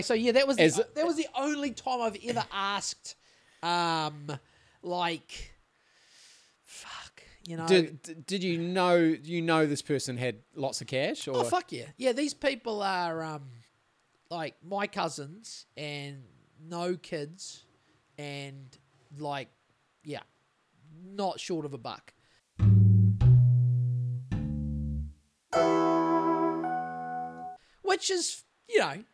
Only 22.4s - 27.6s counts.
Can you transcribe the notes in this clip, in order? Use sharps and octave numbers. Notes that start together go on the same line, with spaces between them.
G#2 F#3
B2
D2
E2 E4 G4 A4 E5 F#5
F#5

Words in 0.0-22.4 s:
so yeah, that was As- the, that was the only time I've ever asked, um, like, fuck, you know, Did, did you know you know this person had lots of cash or Oh fuck yeah, yeah. These people are um, like my cousins and no kids, and like yeah, not short of a buck,